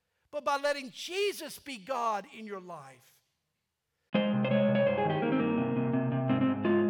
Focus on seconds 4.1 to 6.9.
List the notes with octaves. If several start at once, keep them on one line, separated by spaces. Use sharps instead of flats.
G#3 C5
C3
C5
G#3 C#5
C3
C#5
G2 C5
G#4
D#3 G4
D#3 A#3
C4
G2 A#3
C3
C3
C3
C3
G#2 C4
C4
G#2
G#3 F4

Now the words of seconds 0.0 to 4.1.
but by letting Jesus be God in your life.